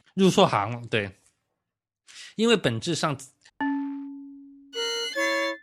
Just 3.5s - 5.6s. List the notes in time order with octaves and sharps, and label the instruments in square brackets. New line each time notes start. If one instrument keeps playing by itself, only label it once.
[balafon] C#4
[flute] A#4 [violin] F#6 C7
[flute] E4 [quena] C#5 [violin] A6 C7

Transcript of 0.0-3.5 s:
入错行了，对，因为本质上，